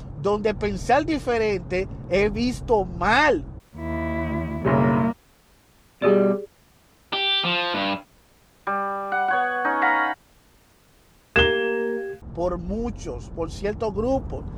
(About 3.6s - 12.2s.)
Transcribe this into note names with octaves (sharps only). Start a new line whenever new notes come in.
D#2 E4
F#1 B1 C#3 G3 A#3
B2 G3 G4 G#4 D5
G4
F3
G2
G3
F#5
B3 C#5 F#5
C#4 D#4
F5 F#5 A#5 B5
A#3 G4 G#6 E7 G7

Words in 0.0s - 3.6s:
donde pensar diferente es visto mal